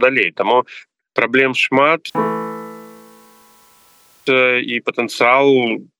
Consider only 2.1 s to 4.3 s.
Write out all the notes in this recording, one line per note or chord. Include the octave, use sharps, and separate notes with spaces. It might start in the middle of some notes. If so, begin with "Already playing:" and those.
E3 A3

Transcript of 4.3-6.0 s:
і патэнцыял